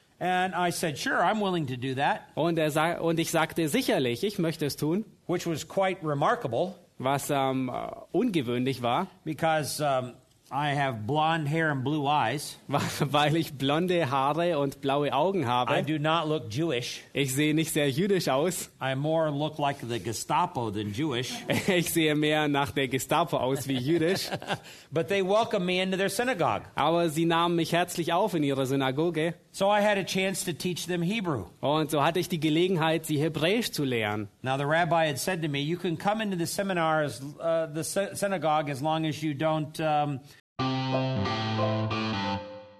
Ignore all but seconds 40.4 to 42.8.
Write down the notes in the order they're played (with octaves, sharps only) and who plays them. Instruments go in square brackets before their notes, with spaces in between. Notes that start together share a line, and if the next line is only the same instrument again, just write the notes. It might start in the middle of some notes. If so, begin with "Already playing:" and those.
[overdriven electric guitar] C3 [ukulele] G4
[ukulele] C5 E5
[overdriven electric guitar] G2
[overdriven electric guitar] A2 [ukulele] G4
[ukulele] C5 E5
[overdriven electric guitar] A2 [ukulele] G4
[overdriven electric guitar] G2
[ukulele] C5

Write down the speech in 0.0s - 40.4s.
And I said, "Sure, I'm willing to do that," Und, er und ich sagte, sicherlich, ich möchte es tun, which was quite remarkable was ähm, äh, ungewöhnlich war, because um, I have blonde hair and blue eyes. weil ich blonde Haare und blaue Augen I habe. do not look Jewish. Ich sehe nicht sehr jüdisch aus. I more look like the Gestapo than Jewish. Ich sehe mehr nach der Gestapo aus wie jüdisch. But they welcomed me into their synagogue. Aber sie nahmen mich herzlich auf in ihrer Synagoge. So I had a chance to teach them Hebrew. Und so hatte ich die Gelegenheit, sie Hebräisch zu lernen. Now the rabbi had said to me, "You can come into the seminar, as, uh, the sy- synagogue, as long as you don't um,